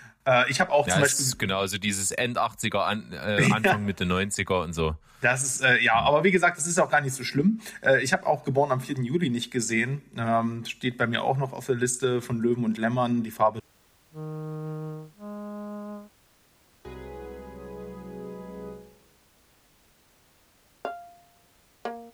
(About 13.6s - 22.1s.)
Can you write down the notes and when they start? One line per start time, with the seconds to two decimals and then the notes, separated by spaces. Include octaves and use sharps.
14.13 D#3
15.16 G#3
16.85 C2 F#3 G#3 G#4 B4
20.85 F5
21.85 A#3